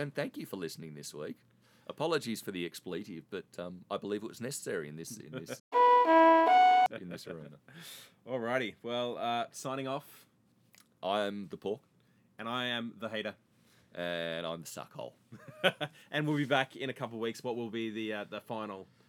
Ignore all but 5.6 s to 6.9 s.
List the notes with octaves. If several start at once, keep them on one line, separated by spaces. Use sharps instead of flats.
B4
E4
F#5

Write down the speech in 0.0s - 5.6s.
And thank you for listening this week. Apologies for the expletive, but um, I believe it was necessary in this in this